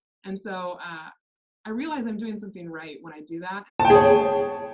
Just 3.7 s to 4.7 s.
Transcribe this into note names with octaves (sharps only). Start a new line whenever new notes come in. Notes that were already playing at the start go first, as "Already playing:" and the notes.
A5
G5
G#4
C#5